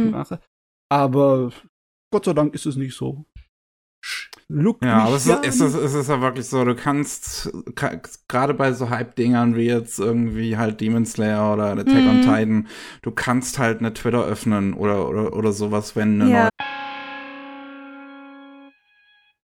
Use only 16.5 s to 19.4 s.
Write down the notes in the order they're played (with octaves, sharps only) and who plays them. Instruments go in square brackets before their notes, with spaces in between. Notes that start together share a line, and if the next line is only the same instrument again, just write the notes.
[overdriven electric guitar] C#4 C5 [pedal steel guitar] G#5